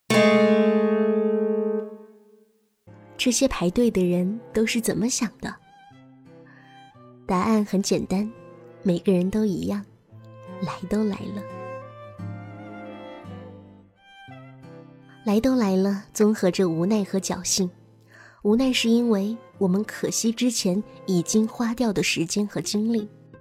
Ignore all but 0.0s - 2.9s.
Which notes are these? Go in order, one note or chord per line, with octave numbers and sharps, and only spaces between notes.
G#3 A3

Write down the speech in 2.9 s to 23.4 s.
这些排队的人都是怎么想的？答案很简单，每个人都一样，来都来了，来都来了，综合着无奈和侥幸。无奈是因为我们可惜之前已经花掉的时间和精力，